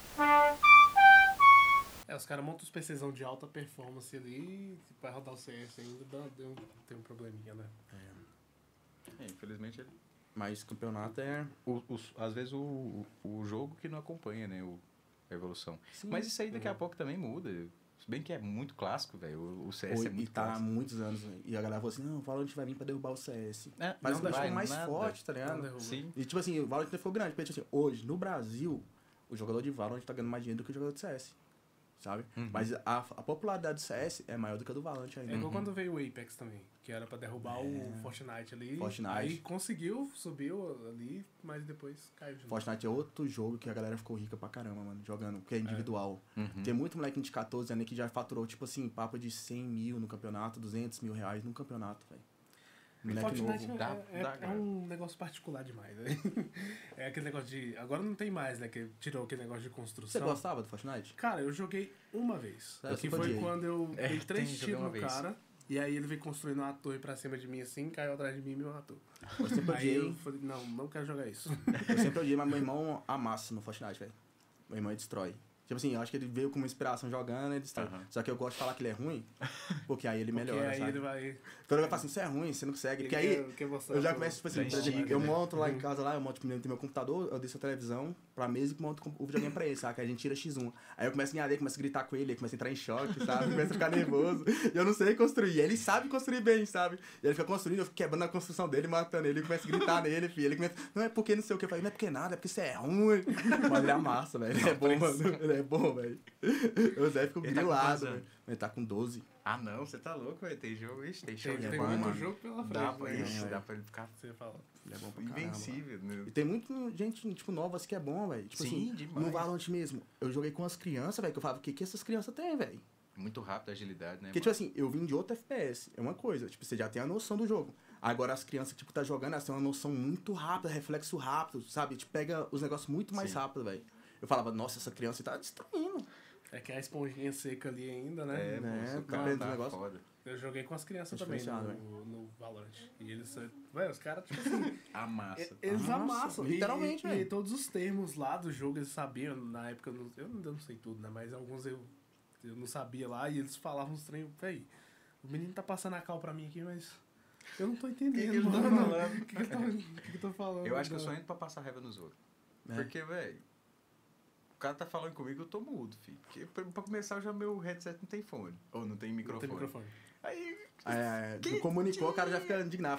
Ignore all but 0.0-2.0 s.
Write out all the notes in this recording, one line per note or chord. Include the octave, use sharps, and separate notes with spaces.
D4
D6
G5
C#6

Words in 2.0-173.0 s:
É, os caras montam os PCzão de alta performance ali, vai rodar o CS ainda, dá, deu, tem um probleminha, né? É, infelizmente, ele- Mas campeonato é. o, os- às vezes o, o jogo que não acompanha, né? O, evolução. Sim. Mas isso aí daqui a Uhum. pouco também muda. Se bem que é muito clássico, velho. O, CS Oi, é muito e tá há clássico. muitos anos, velho. E a galera falou assim, não, o Valorant vai vir pra derrubar o CS. É, Mas não o Valorant vai, ficou mais nada. forte, tá ligado? Sim. E tipo assim, o Valorant ficou grande. Porque, tipo assim, hoje, no Brasil, o jogador de Valorant tá ganhando mais dinheiro do que o jogador de CS. Sabe? Uhum. Mas a, a popularidade do CS é maior do que a do Valorant É ainda. igual Uhum. quando veio o Apex também, que era pra derrubar o Fortnite ali. Fortnite. Aí conseguiu, subiu ali, mas depois caiu de novo. Fortnite é outro jogo que a galera ficou rica pra caramba, mano, jogando, porque é individual. Uhum. Tem muito moleque de 14 anos que já faturou, tipo assim, papo de 100 mil no campeonato, 200 mil reais no campeonato, velho. Moleque Fortnite novo. é, dá- é- dá é um negócio particular demais, né? É aquele negócio de. Agora não tem mais, né? Que tirou aquele negócio de Você construção. gostava do Fortnite? Cara, eu joguei uma vez. É, que foi quando eu É, dei três tiros no vez. cara. E aí ele veio construindo uma torre pra cima de mim assim, caiu atrás de mim e me matou. Eu sempre Aí odiei, eu falei, não, não quero jogar isso. eu sempre odiei, mas meu irmão amassa no Fortnite, velho. Meu irmão destrói. Tipo assim, eu acho que ele veio com uma inspiração jogando, ele destrói. Aham. Só que eu gosto de falar que ele é ruim, porque aí ele Porque melhora, aí sabe? ele vai. Quando ele vai falar assim, você é ruim, você não consegue. Porque aí, mostrar Eu já começo, tipo assim, eu né? monto lá em casa, lá, eu monto, tipo, tem meu computador, eu deixo a televisão pra mesa e monto o videogame pra ele, sabe? Aí a gente tira X1. Aí eu começo a ganhar dele, começo a gritar com ele, ele começa a entrar em choque, sabe? Começa a ficar nervoso. E eu não sei construir. Ele sabe construir bem, sabe? E ele fica construindo, eu fico quebrando a construção dele, matando ele, eu começo a gritar nele, filho. Ele começa, não é porque não sei o que. Eu falei, não é porque nada, é porque você é ruim. Mas ele amassa, velho. Ele é bom, mano. Ele é bom, velho. O Zé Ele tá com grilado, velho. Ele tá com 12. Ah, não, você tá louco, velho. Tem jogo, ixi, tem show Tem, de tem bom, muito mano. jogo pela frente. Dá pra, né? isso, É. dá pra ele ficar Você fala. Ele é bom pra invencível. né? E tem muita gente, tipo, nova assim que é bom, velho. Tipo Sim, assim, demais. no Valorant mesmo. Eu joguei com as crianças, velho, que eu falava, o que, que essas crianças têm, velho? Muito rápido, agilidade, né? Porque, tipo assim, eu vim de outro FPS. É uma coisa, tipo, você já tem a noção do jogo. Agora as crianças, tipo, tá jogando, elas têm uma noção muito rápida, reflexo rápido, sabe? Tipo, pega os negócios muito mais Sim. rápido, velho. Eu falava, nossa, essa criança tá destruindo. É que a esponjinha seca ali ainda, né? É, né? pô, o Tá tá o negócio? foda. Eu joguei com as crianças É também diferenciado, no, no Valorant. E eles, velho, os caras, tipo assim, A massa. e- eles amassam. Literalmente, e, e, velho. todos os termos lá do jogo eles sabiam. Na época, eu não, eu não, sei tudo, né? Mas alguns eu, eu não sabia lá e eles falavam uns trem. Véi, o menino tá passando a cal pra mim aqui, mas eu não tô entendendo. Que que ele tá falando? O que, que, ele tá, o que, que eu tô falando? Eu acho que eu sou indo pra passar raiva nos outros. É. Porque, velho, o cara tá falando comigo, eu tô mudo, filho. Porque pra, começar, já meu headset não tem fone. Ou não tem Não microfone. tem microfone. Aí. É, Que- não comunicou, o cara já fica indignado.